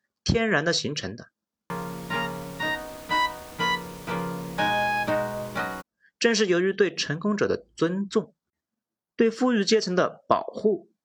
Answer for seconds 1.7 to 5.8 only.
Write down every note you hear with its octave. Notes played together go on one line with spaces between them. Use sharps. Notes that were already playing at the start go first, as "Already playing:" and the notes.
Already playing: C#3 F3 A#3 C#4 F4
C#3 F3 A#3 C#4 F4 A#5
B3 D#4 F#4 A#5
B3 D#4 F#4 B5
C#3 F3 A#3 F4 B4 B5
C#3 F3 A#3 F4 B4
B2 G#3 D#4 F#4 G#5
B2 G#3 D#4 F#4
F#3 C#4 F#4 B4 D#5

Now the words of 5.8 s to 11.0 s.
正是由于对成功者的尊重，对富裕阶层的保护，